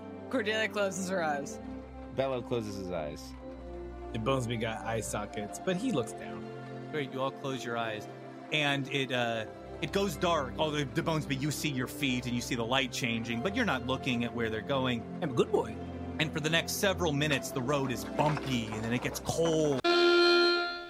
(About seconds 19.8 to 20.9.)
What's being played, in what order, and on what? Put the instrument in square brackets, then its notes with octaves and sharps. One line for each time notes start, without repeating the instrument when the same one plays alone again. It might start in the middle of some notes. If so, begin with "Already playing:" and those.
[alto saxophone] F4